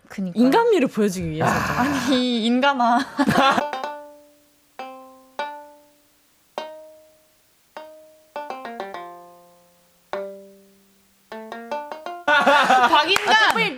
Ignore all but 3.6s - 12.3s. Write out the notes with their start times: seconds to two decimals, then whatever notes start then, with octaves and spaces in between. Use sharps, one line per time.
3.61 D4
3.73 C4
3.84 D4
4.79 C4
5.39 D4
6.58 D#4
7.77 D#4
8.36 D4
8.50 C4
8.65 A#3
8.80 G3
8.94 F3
10.13 G3
11.32 A3
11.52 A#3
11.71 D4
11.92 D#4
12.06 F4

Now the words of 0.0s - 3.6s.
그니까. 인간미를 보여주기 위해서죠. 아니, 인간아.